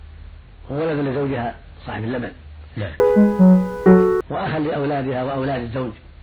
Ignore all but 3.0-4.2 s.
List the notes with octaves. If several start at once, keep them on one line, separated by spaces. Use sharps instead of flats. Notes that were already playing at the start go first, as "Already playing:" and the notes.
Already playing: G#4 B4
G#3
F#3
F#3 F#4 A4